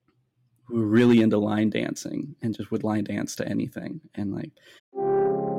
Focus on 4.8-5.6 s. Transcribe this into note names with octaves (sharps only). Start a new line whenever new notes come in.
C#3 F3 G#3 C4 F4 G4